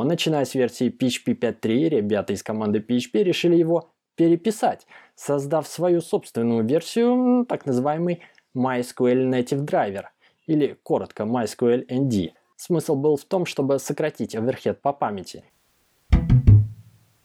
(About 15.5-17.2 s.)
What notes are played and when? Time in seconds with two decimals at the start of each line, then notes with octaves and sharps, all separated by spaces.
16.12 E3
16.30 B2
16.47 G#2